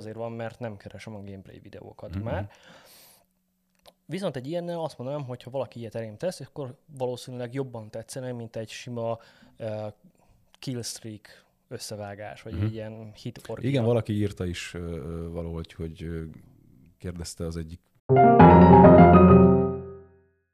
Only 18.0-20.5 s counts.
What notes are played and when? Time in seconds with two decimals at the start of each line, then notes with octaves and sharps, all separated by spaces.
18.09 C3
18.16 F5
18.23 A#3
18.39 F2 G#5
18.50 A#5
18.54 F#3
18.61 A#5
18.69 C3 G#5
18.84 F2 D#5
18.98 F2 F5
19.13 F#3 D#6
19.28 C3 D#6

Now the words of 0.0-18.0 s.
azért van, mert nem keresem a gameplay videókat uh-huh. már. Viszont egy ilyennel azt mondanám, hogy ha valaki ilyet elém tesz, akkor valószínűleg jobban tetszene, mint egy sima uh, killstreak összevágás, vagy mm. egy ilyen hit. Igen, valaki írta is uh, valahogy, hogy uh, kérdezte az egyik